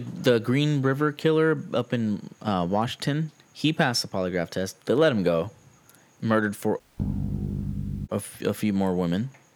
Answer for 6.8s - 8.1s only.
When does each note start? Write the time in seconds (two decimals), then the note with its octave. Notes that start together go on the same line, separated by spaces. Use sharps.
7.00 G1 C#2